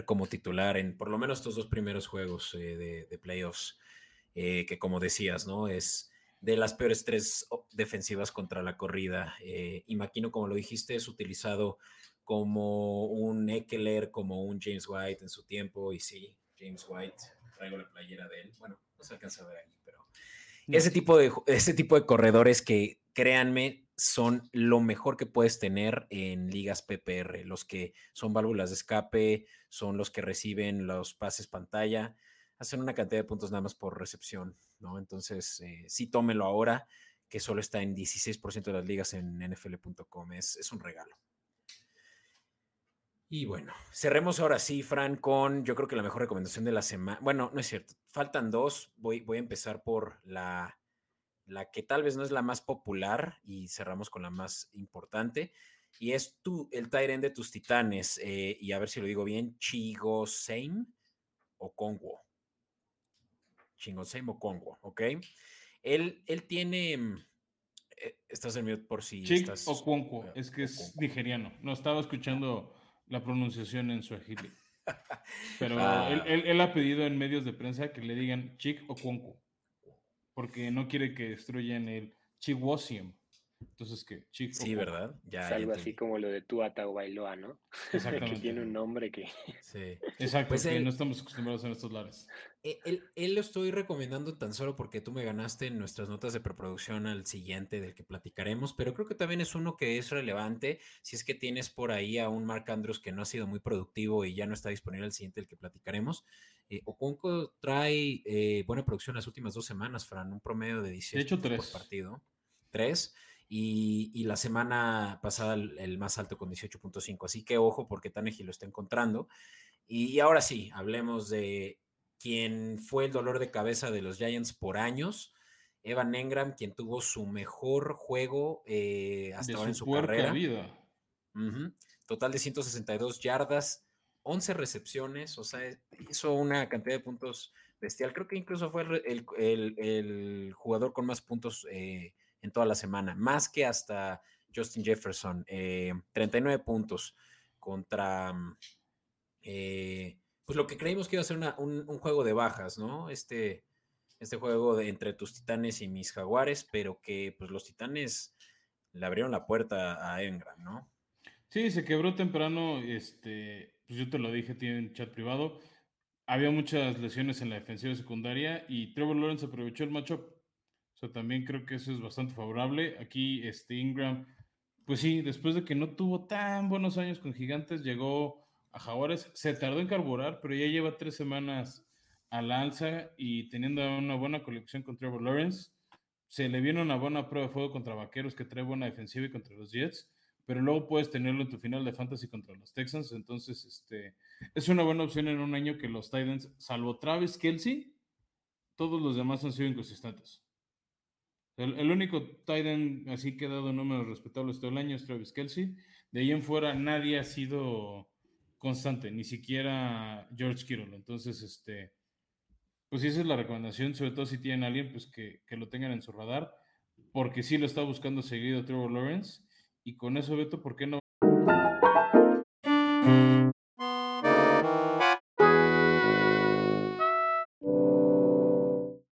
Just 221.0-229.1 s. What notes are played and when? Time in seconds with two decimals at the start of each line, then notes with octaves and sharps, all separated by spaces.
221.22 D3 D#3 G3 A3 F#4 A#4
221.46 A1 F2 D#5 A5 F6 A6
221.64 G#5
221.82 B4 A#5 C#6 G6
221.95 E5 G#5 A5
222.13 A#3 C4 D#4 F4 A4 A#4
222.65 D4
223.04 C3
223.80 B3 C6
224.23 D2 C#3 A#3 D#4 D5
224.61 D#3 E3
225.00 F4 C#5 F#5 G#5 B5 D6
225.40 E2 F#4 G#4 B4
226.02 G#1
227.01 E5
227.65 D2 C3 F#3 D4 B4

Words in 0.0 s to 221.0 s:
como titular en por lo menos estos dos primeros juegos eh, de, playoffs, eh, que como decías, ¿no? Es de las peores tres defensivas contra la corrida. Eh, imagino, como lo dijiste, es utilizado como un Eckler, como un James White en su tiempo, y sí, James White, traigo la playera de él. Bueno, no se alcanza a ver aquí, pero ese tipo de, ese tipo de corredores que, créanme, son lo mejor que puedes tener en ligas PPR, los que son válvulas de escape, son los que reciben los pases pantalla, hacen una cantidad de puntos nada más por recepción, ¿no? Entonces, eh, sí tómelo ahora, que solo está en 16% de las ligas en nfl.com, es, es un regalo. Y bueno, cerremos ahora sí, Fran, con yo creo que la mejor recomendación de la semana. Bueno, no es cierto, faltan dos. Voy, voy a empezar por la la que tal vez no es la más popular y cerramos con la más importante. Y es tú, el Tyren de tus titanes. Eh, y a ver si lo digo bien, Chigoseim o Congo. Chigoseim o Congo, ¿ok? Él, él tiene. Mm, eh, estás en mute por si. Chig estás, o Congo, es que es nigeriano. No estaba escuchando la pronunciación en su agile. Pero ah. él, él, ha pedido en medios de prensa que le digan Chick o Congo porque no quiere que destruyan el Chihuosium. Entonces, que chico. Sí, ¿verdad? Ya, es algo así como lo de Tuata o Bailoa, ¿no? Exactamente. que tiene un nombre que. Sí. Exacto, pues no estamos acostumbrados en estos lares. Eh, él, lo estoy recomendando tan solo porque tú me ganaste en nuestras notas de preproducción al siguiente del que platicaremos, pero creo que también es uno que es relevante si es que tienes por ahí a un Mark Andrews que no ha sido muy productivo y ya no está disponible el siguiente del que platicaremos. Eh, Oconco trae eh, buena producción las últimas dos semanas, Fran, un promedio de 18 de hecho, tres. por partido. Tres y, la semana pasada el, más alto con 18.5. Así que ojo porque Tanegi lo está encontrando. Y ahora sí, hablemos de quien fue el dolor de cabeza de los Giants por años. Evan Engram, quien tuvo su mejor juego eh, hasta ahora en su carrera. Vida. Total de 162 yardas, 11 recepciones, o sea, hizo una cantidad de puntos bestial. Creo que incluso fue el, jugador con más puntos eh, en toda la semana, más que hasta Justin Jefferson, 39 eh, puntos contra, eh, pues lo que creímos que iba a ser un, juego de bajas, ¿no? Este, este juego de, entre tus titanes y mis jaguares, pero que pues los titanes le abrieron la puerta a Engram, ¿no? Sí, se quebró temprano, este, pues yo te lo dije, tiene un chat privado. Había muchas lesiones en la defensiva secundaria y Trevor Lawrence aprovechó el matchup sea, también creo que eso es bastante favorable. Aquí, este Ingram, pues sí, después de que no tuvo tan buenos años con Gigantes, llegó a Jaguares, se tardó en carburar, pero ya lleva tres semanas a la alza y teniendo una buena colección con Trevor Lawrence. Se le viene una buena prueba de fuego contra Vaqueros que trae buena defensiva y contra los Jets, pero luego puedes tenerlo en tu final de fantasy contra los Texans. Entonces, este es una buena opción en un año que los Titans, salvo Travis Kelsey, todos los demás han sido inconsistentes. El, único Titan así que ha dado números respetables todo el año es Travis Kelsey. De ahí en fuera nadie ha sido constante, ni siquiera George Kittle. Entonces, este, pues esa es la recomendación, sobre todo si tienen a alguien, pues que, lo tengan en su radar, porque sí lo está buscando seguido Trevor Lawrence. Y con eso, Beto, ¿por qué no